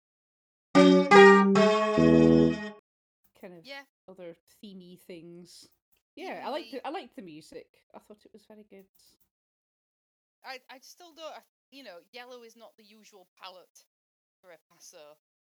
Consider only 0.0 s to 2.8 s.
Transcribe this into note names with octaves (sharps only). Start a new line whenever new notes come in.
F#3 C#4
G3 G4 A#4
G#3
E2